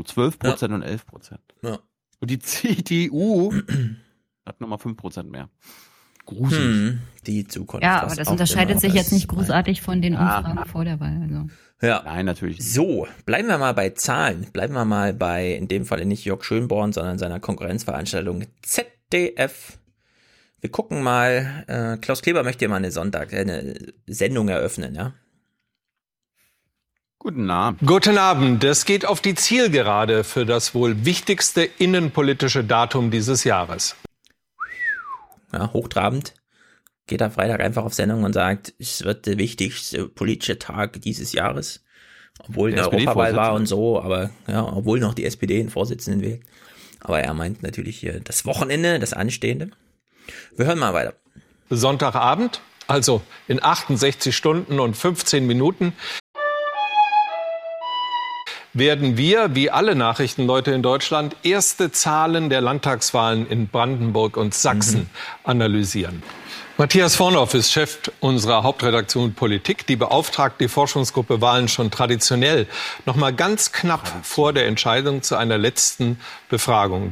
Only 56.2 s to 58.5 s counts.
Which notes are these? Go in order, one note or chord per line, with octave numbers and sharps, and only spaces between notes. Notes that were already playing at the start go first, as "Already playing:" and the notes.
D5
G#5
E5
B5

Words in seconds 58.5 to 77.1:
werden wir, wie alle Nachrichtenleute in Deutschland, erste Zahlen der Landtagswahlen in Brandenburg und Sachsen analysieren. Matthias Vornoff ist Chef unserer Hauptredaktion Politik. Die beauftragt die Forschungsgruppe Wahlen schon traditionell noch mal ganz knapp vor der Entscheidung zu einer letzten Befragung.